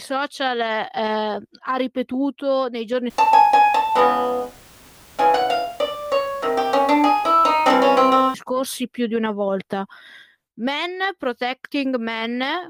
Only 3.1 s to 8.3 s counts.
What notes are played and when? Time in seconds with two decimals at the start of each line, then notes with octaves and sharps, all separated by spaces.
3.18 A5
3.33 G#5
3.53 G#5
3.74 A5
3.95 C#3 E3 G#3 B3
5.19 C#3 E3 G#5
5.34 F#5
5.50 F5
5.80 D5
6.12 C#5
6.42 C3 D#3
6.57 G4
6.73 C#4
6.89 D4
7.04 G#4
7.25 E4
7.45 D#4
7.66 E3 G3 C4 D4
7.82 C#4
7.97 C4
8.12 C4